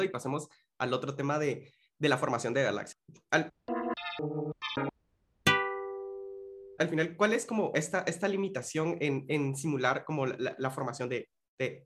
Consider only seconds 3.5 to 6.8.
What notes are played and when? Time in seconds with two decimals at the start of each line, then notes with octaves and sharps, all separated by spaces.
3.68 A#3 B3 E4 F4
3.97 F5 A5 D#6
4.19 D3 D#3
4.62 A5 C6 D6 D#6
4.77 C#3 C4 C#4 D#4 G#4 A#4
5.47 G4 B4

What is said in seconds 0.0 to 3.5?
y pasemos al otro tema de, de la formación de galaxias. Al,